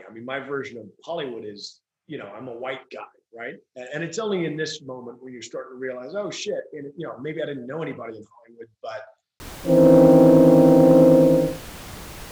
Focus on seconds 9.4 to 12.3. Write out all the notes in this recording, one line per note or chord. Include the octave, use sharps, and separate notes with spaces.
D#3 E3 C4 C#4 C5